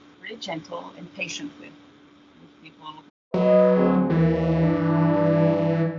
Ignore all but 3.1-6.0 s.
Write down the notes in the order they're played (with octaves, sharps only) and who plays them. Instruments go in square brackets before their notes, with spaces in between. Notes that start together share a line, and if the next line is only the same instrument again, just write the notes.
[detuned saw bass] F#3 [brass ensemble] B4 D#5
[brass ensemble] D2 C4 G#4
[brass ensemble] D#2 [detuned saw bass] E3
[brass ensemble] G2 D4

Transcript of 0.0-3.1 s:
really gentle and patient with with people